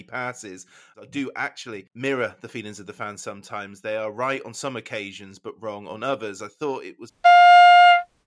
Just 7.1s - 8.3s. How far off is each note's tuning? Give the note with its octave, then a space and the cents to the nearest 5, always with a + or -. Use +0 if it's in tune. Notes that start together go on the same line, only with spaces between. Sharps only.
F5 +20